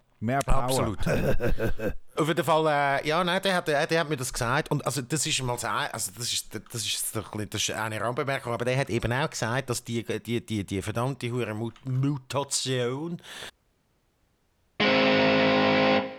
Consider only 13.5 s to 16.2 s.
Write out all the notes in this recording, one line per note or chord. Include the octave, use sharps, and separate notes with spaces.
G#3 C4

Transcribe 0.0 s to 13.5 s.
Mehr Power. Absolut. Auf jeden Fall, äh, ja, nein, der hat, der, der hat mir das gesagt. Und also, das ist mal also, das ist, das ist, das ist eine Randbemerkung, aber der hat eben auch gesagt, dass die, die, die, die verdammte hure Mut- Mutation,